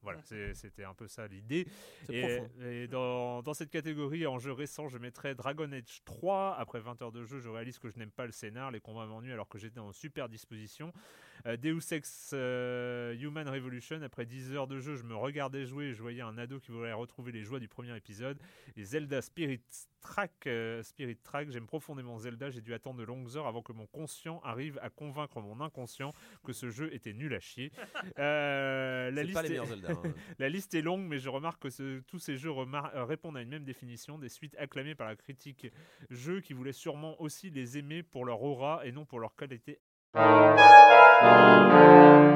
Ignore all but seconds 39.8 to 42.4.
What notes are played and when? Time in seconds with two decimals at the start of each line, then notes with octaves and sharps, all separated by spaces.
40.16 A2 D#3
40.57 A#4 B4 D5 G#5
40.89 A#4 B4 E5 F5
41.22 B2 D3 G3 A#3 F4 G#4
41.70 D3 F3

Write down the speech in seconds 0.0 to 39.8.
Voilà, c'était un peu ça l'idée. Et dans, dans cette catégorie, en jeu récent, je mettrais Dragon Age 3. Après 20 heures de jeu, je réalise que je n'aime pas le scénar, les combats m'ennuient alors que j'étais en super disposition. Euh, Deus Ex euh, Human Revolution, après 10 heures de jeu, je me regardais jouer et je voyais un ado qui voulait retrouver les joies du premier épisode. Et Zelda Spirit Track, euh, Spirit Track, j'aime profondément Zelda, j'ai dû attendre de longues heures avant que mon conscient arrive à convaincre mon inconscient que ce jeu était nul à chier. Euh, la liste pas les est- meilleurs Zelda. hein. la liste est longue, mais je remarque que ce- tous ces jeux remar- euh, répondent à une même définition, des suites acclamées par la critique jeux qui voulaient sûrement aussi les aimer pour leur aura et non pour leur qualité